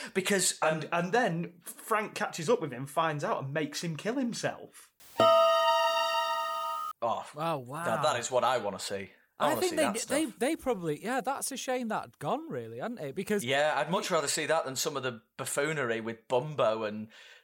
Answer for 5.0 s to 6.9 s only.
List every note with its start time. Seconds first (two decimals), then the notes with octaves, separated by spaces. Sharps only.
5.20 E5 A#5 D#6 E6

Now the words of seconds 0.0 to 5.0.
Because um, And and then Frank catches up with him, finds out, and makes him kill himself.